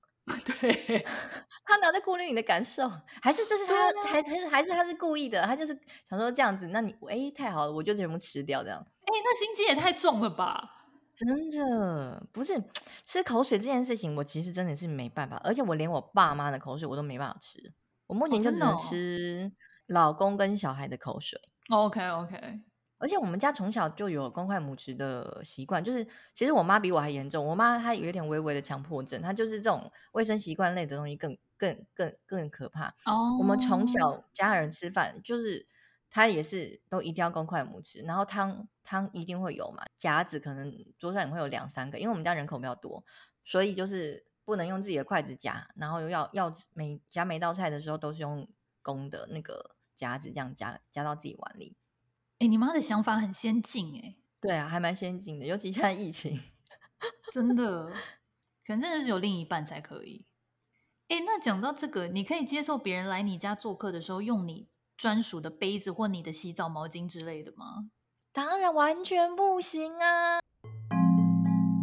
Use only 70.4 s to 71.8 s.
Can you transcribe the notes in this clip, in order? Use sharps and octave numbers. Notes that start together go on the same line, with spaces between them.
A2
F3 G#3 C4
A2
F3 G#3 C4